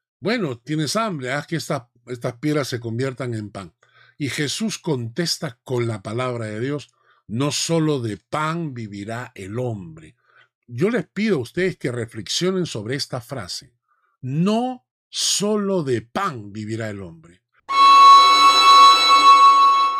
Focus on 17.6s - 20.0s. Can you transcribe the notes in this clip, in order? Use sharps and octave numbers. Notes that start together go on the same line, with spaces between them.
C#6 E6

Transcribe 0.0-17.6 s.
bueno, tienes hambre, haz que estas piedras se conviertan en pan. Y Jesús contesta con la palabra de Dios, no solo de pan vivirá el hombre. Yo les pido a ustedes que reflexionen sobre esta frase. No solo de pan vivirá el hombre,